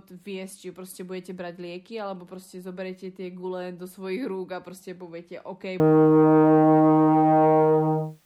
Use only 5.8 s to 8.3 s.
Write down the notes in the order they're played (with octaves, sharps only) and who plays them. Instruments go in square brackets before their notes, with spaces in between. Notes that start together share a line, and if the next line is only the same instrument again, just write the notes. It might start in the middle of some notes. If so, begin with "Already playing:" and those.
Already playing: [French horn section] D#3